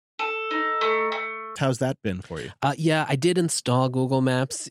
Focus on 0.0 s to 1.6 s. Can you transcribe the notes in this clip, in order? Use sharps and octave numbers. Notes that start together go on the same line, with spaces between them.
A4
D#4
A3
A3